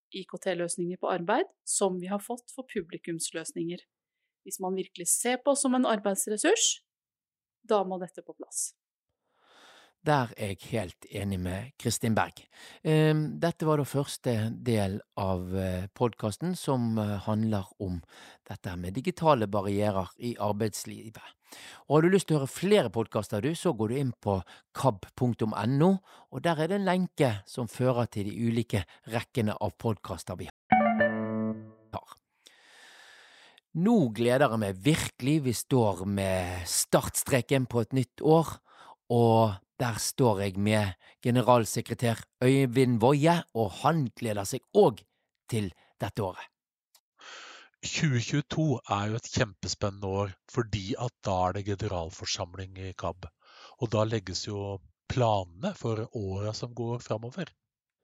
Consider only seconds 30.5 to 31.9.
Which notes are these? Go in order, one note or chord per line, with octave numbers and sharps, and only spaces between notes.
A3 F#5
D5
F5
A2 D5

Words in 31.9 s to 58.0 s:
har. Nå gleder jeg meg virkelig. Vi står med startstreken på et nytt år, og der står jeg med generalsekretær Øyvind Woie, og han gleder seg òg til dette året. 2022 er jo et kjempespennende år, fordi at da er det generalforsamling i KAB. Og da legges jo planene for åra som går framover.